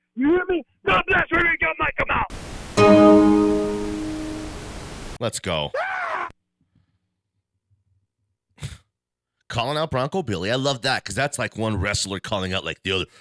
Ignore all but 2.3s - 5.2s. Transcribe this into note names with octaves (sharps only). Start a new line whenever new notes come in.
G#3 D#4